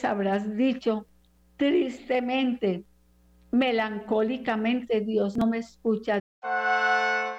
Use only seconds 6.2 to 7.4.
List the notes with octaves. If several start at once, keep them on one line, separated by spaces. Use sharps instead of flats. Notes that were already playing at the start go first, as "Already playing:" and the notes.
A3 C5 F#5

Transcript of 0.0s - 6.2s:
habrás dicho tristemente, melancólicamente, Dios no me escucha,